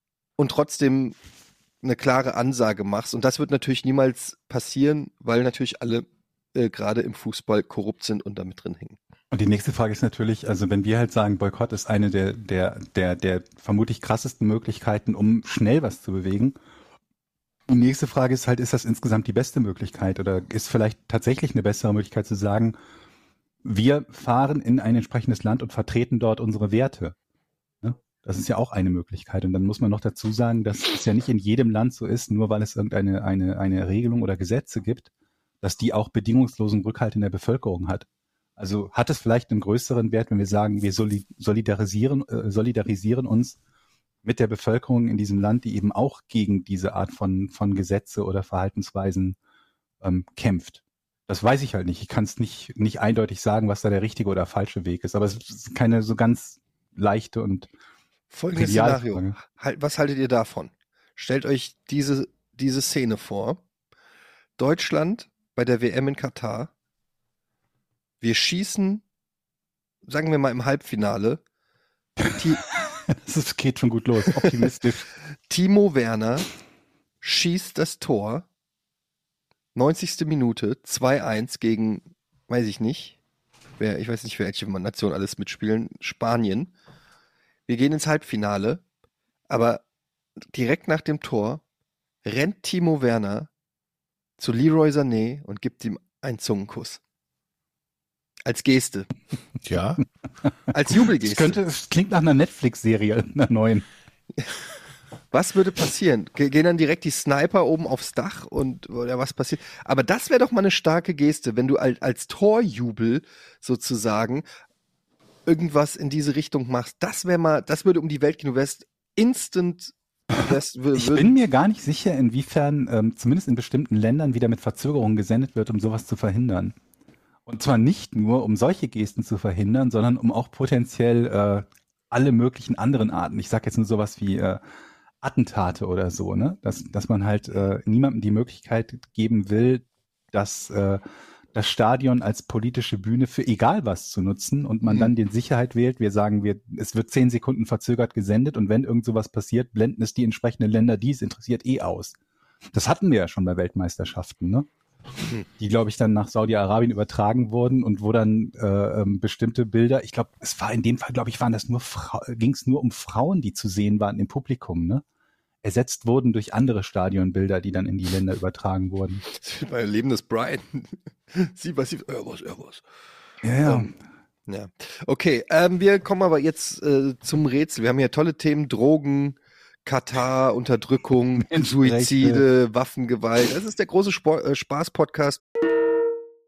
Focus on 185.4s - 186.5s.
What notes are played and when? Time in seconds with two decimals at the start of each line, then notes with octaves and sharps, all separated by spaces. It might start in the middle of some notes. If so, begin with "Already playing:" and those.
185.55 A#4
185.62 E4
185.69 A#4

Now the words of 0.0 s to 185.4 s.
und trotzdem eine klare Ansage machst. Und das wird natürlich niemals passieren, weil natürlich alle äh, gerade im Fußball korrupt sind und damit drin hängen. Und die nächste Frage ist natürlich, also wenn wir halt sagen, Boykott ist eine der, der, der, der vermutlich krassesten Möglichkeiten, um schnell was zu bewegen. Die nächste Frage ist halt, ist das insgesamt die beste Möglichkeit oder ist vielleicht tatsächlich eine bessere Möglichkeit zu sagen, wir fahren in ein entsprechendes Land und vertreten dort unsere Werte? Das ist ja auch eine Möglichkeit. Und dann muss man noch dazu sagen, dass es ja nicht in jedem Land so ist, nur weil es irgendeine eine, eine Regelung oder Gesetze gibt, dass die auch bedingungslosen Rückhalt in der Bevölkerung hat. Also hat es vielleicht einen größeren Wert, wenn wir sagen, wir solidarisieren, äh, solidarisieren uns mit der Bevölkerung in diesem Land, die eben auch gegen diese Art von, von Gesetze oder Verhaltensweisen ähm, kämpft. Das weiß ich halt nicht. Ich kann es nicht, nicht eindeutig sagen, was da der richtige oder falsche Weg ist. Aber es ist keine so ganz leichte und Folgendes Szenario. Halt, was haltet ihr davon? Stellt euch diese, diese Szene vor. Deutschland bei der WM in Katar Wir schießen, sagen wir mal im Halbfinale, Ti Das geht schon gut los, optimistisch. Timo Werner schießt das Tor. 90. Minute, 2-1 gegen, weiß ich nicht, wer, ich weiß nicht, welche Nation alles mitspielen, Spanien. Wir gehen ins Halbfinale, aber direkt nach dem Tor rennt Timo Werner zu Leroy Sané und gibt ihm einen Zungenkuss. Als Geste, Ja, als Das, Jubelgeste. könnte, das klingt nach einer Netflix-Serie, einer neuen. Was würde passieren? Ge- Gehen dann direkt die Sniper oben aufs Dach und oder was passiert? Aber das wäre doch mal eine starke Geste, wenn du als, als Torjubel sozusagen irgendwas in diese Richtung machst. Das wäre mal, das würde um die Welt gehen. Du wärst instant. Ich bin mir gar nicht sicher, inwiefern ähm, zumindest in bestimmten Ländern wieder mit Verzögerungen gesendet wird, um sowas zu verhindern. Und zwar nicht nur, um solche Gesten zu verhindern, sondern um auch potenziell äh, alle möglichen anderen Arten. Ich sage jetzt nur sowas wie äh, Attentate oder so, ne? Dass, dass man halt äh, niemandem die Möglichkeit geben will, dass äh, das Stadion als politische Bühne für egal was zu nutzen und man Mhm. dann den Sicherheit wählt. Wir sagen, wir, es wird zehn Sekunden verzögert gesendet und wenn irgend sowas passiert, blenden es die entsprechenden Länder, die es interessiert, eh aus. Das hatten wir ja schon bei Weltmeisterschaften, ne? Die, glaube ich, dann nach Saudi-Arabien übertragen wurden und wo dann äh, ähm, bestimmte Bilder, ich glaube, es war in dem Fall, glaube ich, waren das nur ging es nur um Frauen, die zu sehen waren im Publikum, ne? Ersetzt wurden durch andere Stadionbilder, die dann in die Länder übertragen wurden. mein Leben des Brian. sie was, sie, was, er was. Ja, ja. Ja. Okay, ähm, wir kommen aber jetzt äh, zum Rätsel. Wir haben hier tolle Themen: Drogen, Katar, Unterdrückung. Suizide, Waffengewalt. Das ist der große Spor äh, Spaß-Podcast.